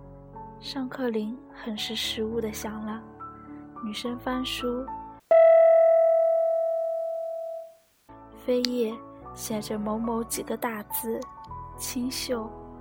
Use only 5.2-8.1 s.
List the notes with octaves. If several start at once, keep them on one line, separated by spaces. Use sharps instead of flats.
E5 F5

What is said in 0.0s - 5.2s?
上课铃很是失误地响了，女生翻书，